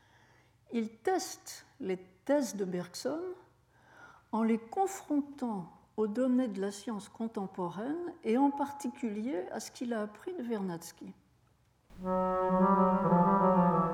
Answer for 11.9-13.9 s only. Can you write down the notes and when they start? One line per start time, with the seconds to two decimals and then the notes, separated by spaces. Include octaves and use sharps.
11.98 F#3
12.51 F#3
12.61 G3
12.76 F#3
12.92 G3
13.04 E3
13.08 F3
13.23 G3
13.39 F#3
13.55 F3
13.71 E3